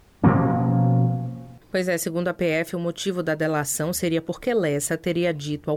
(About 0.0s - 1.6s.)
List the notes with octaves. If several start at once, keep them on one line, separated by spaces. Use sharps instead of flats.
B2 F3 A#3 C#4